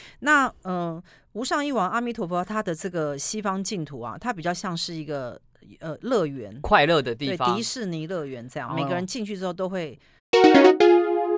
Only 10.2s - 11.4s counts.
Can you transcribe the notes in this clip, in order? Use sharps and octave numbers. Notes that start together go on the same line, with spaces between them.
F#4 A#4
D#4 F#4
C#4 F4
D#4 F#4
F4 G#4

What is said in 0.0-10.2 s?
那，呃，无上一王阿弥陀佛他的这个西方净土啊，它比较像是一个。呃，乐园快乐的地方，迪士尼乐园这样，哦、每个人进去之后都会